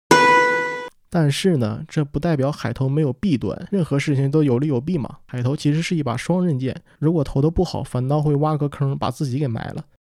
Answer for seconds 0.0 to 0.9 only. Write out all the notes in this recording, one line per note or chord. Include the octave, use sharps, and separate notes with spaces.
B4